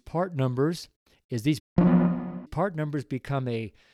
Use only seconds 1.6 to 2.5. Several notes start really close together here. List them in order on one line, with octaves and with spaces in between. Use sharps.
F3 D4 F#3 B3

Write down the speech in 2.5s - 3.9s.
part numbers become a